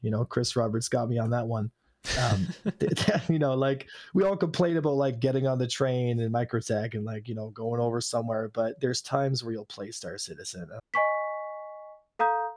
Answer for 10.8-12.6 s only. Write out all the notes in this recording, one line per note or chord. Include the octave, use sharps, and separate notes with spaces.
D#5 G#5 C#6 B6
A4 F5 A#5 D#6 G6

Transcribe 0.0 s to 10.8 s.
You know, Chris Roberts got me on that one. um, you know, like we all complain about like getting on the train and microtech and like you know going over somewhere, but there's times where you'll play Star Citizen, and